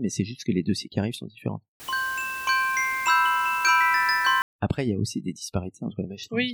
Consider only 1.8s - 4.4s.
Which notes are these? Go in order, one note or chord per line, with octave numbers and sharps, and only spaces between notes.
C6 G6 F#7
E7
C6 G6 D7
C7
B5 E6 G6 E7
F#7
E7
B5 E6 G6 D7
B6
A6
A6
C6 G6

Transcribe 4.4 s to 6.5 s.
Après, il y a aussi des disparités entre les magistrats, Oui.